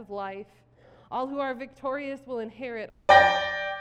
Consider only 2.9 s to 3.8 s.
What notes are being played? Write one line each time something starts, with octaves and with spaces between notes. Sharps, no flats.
D5 G5 A#6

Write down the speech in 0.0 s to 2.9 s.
of life. All who are victorious will inherit